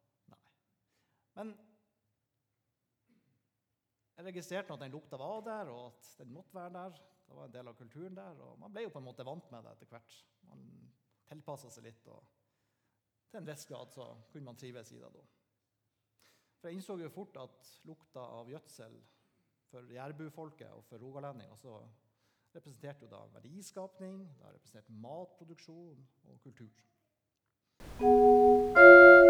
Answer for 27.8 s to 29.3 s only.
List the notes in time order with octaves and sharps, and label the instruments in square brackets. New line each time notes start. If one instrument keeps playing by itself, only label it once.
[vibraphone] B3 G#4 F#5
[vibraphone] F4 C#5 E5 [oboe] F5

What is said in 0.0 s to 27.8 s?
Nei. Men Jeg registrerte at den lukta var der, og at den måtte være der. Det var en del av kulturen der, og Man ble jo på en måte vant med det etter hvert. Man tilpassa seg litt, og til en viss grad så kunne man trives i det da. For jeg innså jo fort at lukta av gjødsel for jærbufolket og for rogalendinger så representerte jo da verdiskapning, det har representert matproduksjon og kultur.